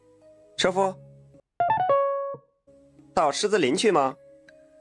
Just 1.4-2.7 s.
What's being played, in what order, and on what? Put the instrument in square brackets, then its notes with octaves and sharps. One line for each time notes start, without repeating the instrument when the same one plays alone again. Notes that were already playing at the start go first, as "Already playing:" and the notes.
[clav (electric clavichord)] F5
A5
F#5
C#5